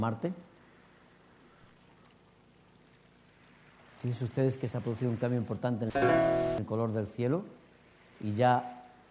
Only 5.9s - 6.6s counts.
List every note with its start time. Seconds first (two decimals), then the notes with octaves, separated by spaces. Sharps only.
5.95 C#3
6.02 B2
6.09 E3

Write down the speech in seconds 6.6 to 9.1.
el color del cielo y ya